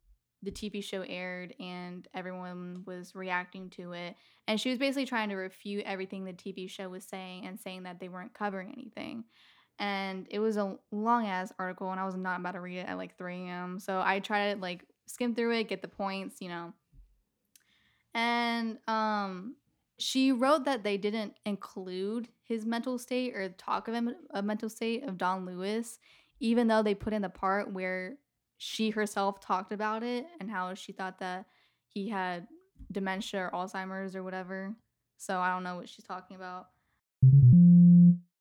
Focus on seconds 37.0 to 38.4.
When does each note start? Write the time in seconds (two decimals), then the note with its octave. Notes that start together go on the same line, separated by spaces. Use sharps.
37.23 C3
37.32 C#3
37.42 B2
37.52 F3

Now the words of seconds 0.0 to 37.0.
the TV show aired and everyone was reacting to it. And she was basically trying to refute everything the TV show was saying and saying that they weren't covering anything. And it was a long ass article, and I was not about to read it at like 3 a.m. So I tried to like skim through it, get the points, you know. And um, she wrote that they didn't include his mental state or talk of a mental state of Don Lewis, even though they put in the part where she herself talked about it and how she thought that he had dementia or Alzheimer's or whatever. So I don't know what she's talking about.